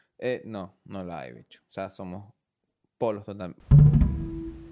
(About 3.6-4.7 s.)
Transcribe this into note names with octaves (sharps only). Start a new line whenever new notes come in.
C#3
D3
D#3
A#3
E4